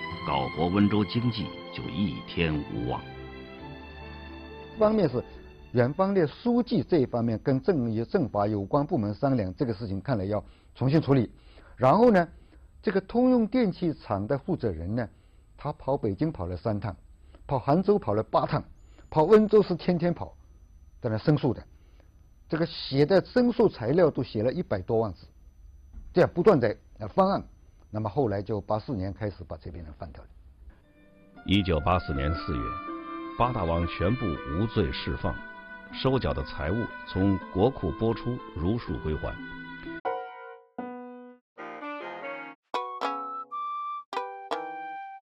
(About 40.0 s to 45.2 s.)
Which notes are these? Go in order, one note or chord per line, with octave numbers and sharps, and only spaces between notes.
A#4 C5 F#5 B5
B3
D#2 A#2 F3
D4
E2 G#2 F3 G#3 F4 G#4
D#3 F3 A#3 C#4
F#4 B4 C#6
C#3 B3 C#4 E6
D6
G4 B4 G5
D#3 E3 G5